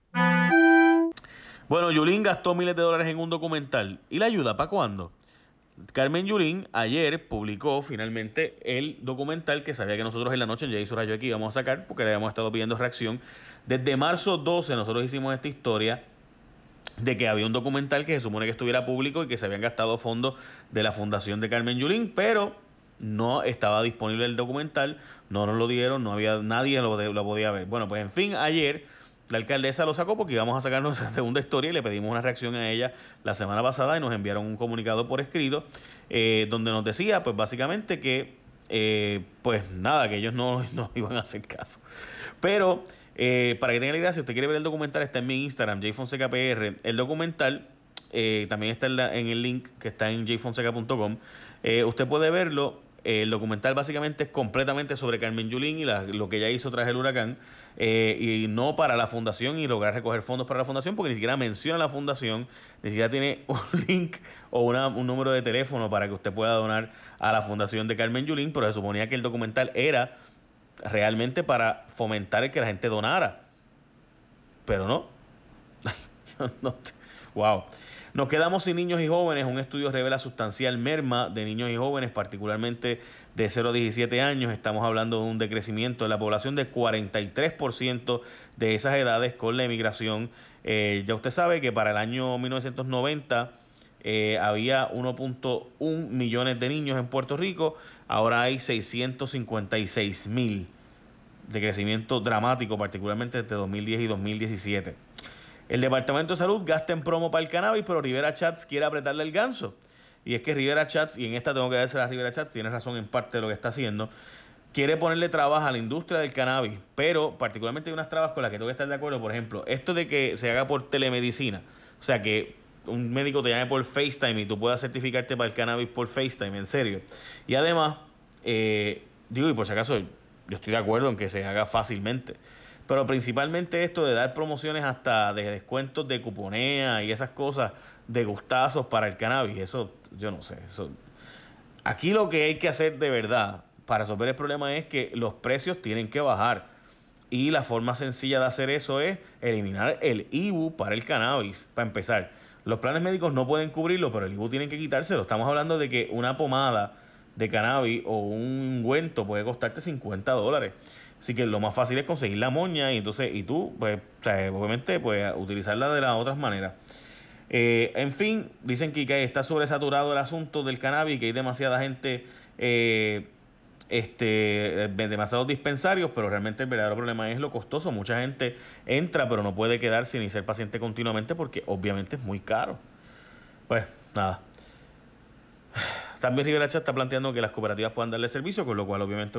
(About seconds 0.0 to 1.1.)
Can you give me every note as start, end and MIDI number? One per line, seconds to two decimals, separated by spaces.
0.15 0.49 53
0.15 0.49 59
0.50 1.06 64
0.50 0.93 79